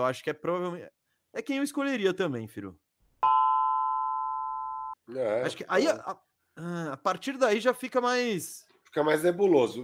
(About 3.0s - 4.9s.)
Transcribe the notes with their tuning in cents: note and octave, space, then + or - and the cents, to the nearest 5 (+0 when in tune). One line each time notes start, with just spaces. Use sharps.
A5 +0 C6 -45 E6 +10